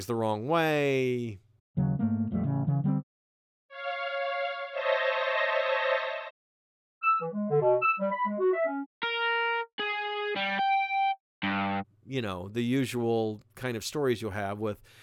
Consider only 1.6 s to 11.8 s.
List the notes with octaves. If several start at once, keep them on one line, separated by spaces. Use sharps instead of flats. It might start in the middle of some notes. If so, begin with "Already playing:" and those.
D#2 C#3 F#3
G#2 A3 A#3
A#1 F2 G3 A3
A1 C#3
C#3 E3
D3 G3 G#3 C4
C#5 F5
C5 C#5 D#5 E5 A5 A#6
E6
E3
G#3
D3
B2
E6
G3
B5
G#3
F#4
E5
C#4
A#4
G#4
G3
G5
G2